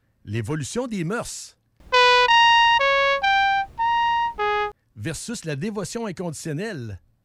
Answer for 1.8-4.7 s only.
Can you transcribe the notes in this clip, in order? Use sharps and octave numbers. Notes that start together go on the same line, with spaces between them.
B4
A#5
C#5
G5
A#5
G#4